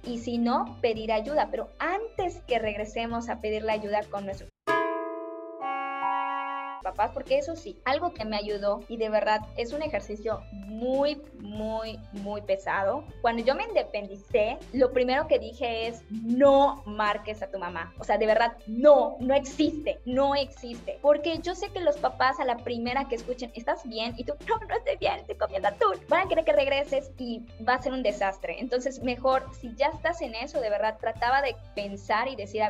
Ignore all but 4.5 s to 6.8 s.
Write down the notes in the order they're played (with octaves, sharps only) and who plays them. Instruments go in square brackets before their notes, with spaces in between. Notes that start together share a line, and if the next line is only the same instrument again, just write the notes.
[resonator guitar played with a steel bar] E4 F4 G#4 [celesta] A4 E5
[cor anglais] C#4 [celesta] G5
[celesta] G5 A#5 B5